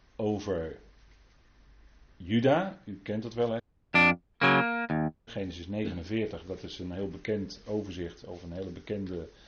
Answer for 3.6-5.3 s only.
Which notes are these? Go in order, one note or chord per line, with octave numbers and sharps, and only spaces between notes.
F2 D4
C#3 F#3 A#3
D#2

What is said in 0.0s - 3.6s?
over Juda, u kent het wel, hè?